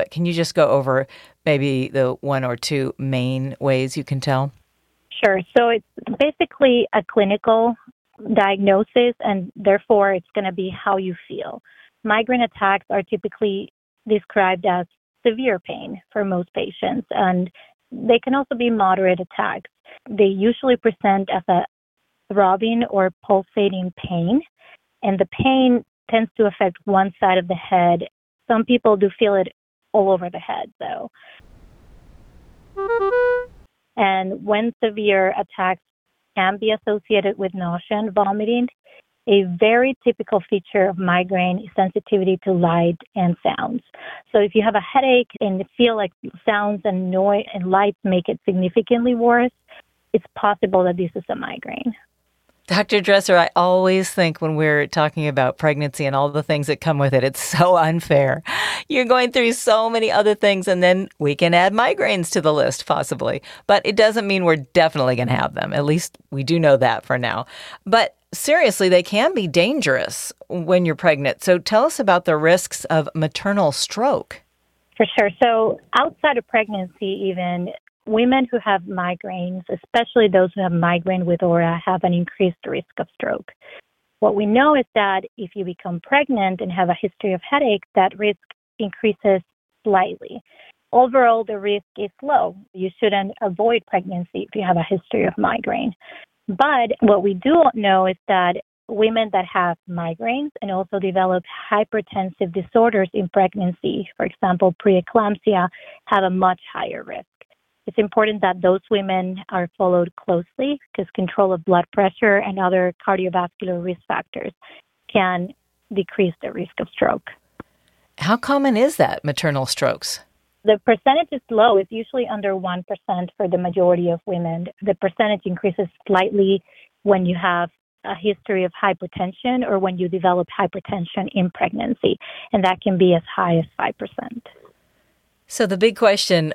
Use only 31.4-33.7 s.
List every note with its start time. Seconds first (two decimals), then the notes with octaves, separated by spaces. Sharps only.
32.77 G4
32.89 A#4
33.00 G4
33.11 B4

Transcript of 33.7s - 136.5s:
And when severe attacks can be associated with nausea and vomiting, a very typical feature of migraine is sensitivity to light and sounds. So if you have a headache and feel like sounds and noise and lights make it significantly worse, it's possible that this is a migraine. Dr. Dresser, I always think when we're talking about pregnancy and all the things that come with it, it's so unfair. You're going through so many other things, and then we can add migraines to the list, possibly. But it doesn't mean we're definitely going to have them. At least we do know that for now. But seriously, they can be dangerous when you're pregnant. So tell us about the risks of maternal stroke. For sure. So, outside of pregnancy, even women who have migraines, especially those who have migraine with aura, have an increased risk of stroke. What we know is that if you become pregnant and have a history of headache, that risk increases slightly. Overall, the risk is low. You shouldn't avoid pregnancy if you have a history of migraine. But what we do know is that women that have migraines and also develop hypertensive disorders in pregnancy, for example, preeclampsia, have a much higher risk. It's important that those women are followed closely because control of blood pressure and other cardiovascular risk factors can decrease the risk of stroke. How common is that, maternal strokes? The percentage is low. It's usually under 1% for the majority of women. The percentage increases slightly when you have a history of hypertension or when you develop hypertension in pregnancy, and that can be as high as 5%. So, the big question